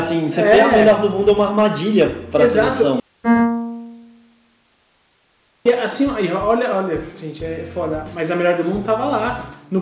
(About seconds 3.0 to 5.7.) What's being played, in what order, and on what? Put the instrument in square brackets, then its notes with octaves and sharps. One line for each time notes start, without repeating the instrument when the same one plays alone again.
[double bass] A#3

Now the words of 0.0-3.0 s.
Assim, você É. tem a melhor do mundo, é uma armadilha pra Exato, seleção.